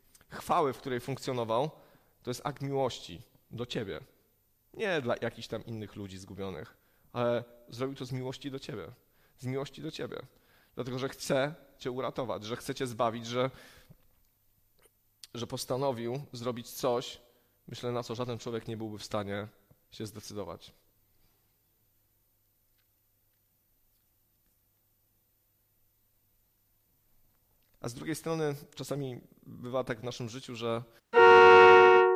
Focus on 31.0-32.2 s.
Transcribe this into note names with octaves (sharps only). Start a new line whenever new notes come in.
F#4 A#4